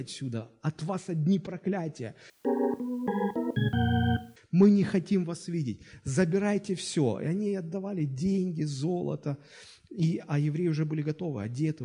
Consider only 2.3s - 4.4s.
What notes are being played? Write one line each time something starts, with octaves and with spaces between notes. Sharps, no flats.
B3 C#4 G4 G#4 A#4
B3
G3 G#3 A#4 B4 G#5
B3 E4 A#4
A#2 C#3 G#3 G#6
F2 A#2 A#3 F#5 G6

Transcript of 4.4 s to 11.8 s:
мы не хотим вас видеть, забирайте все. И они отдавали деньги, золото, и, а евреи уже были готовы, одеты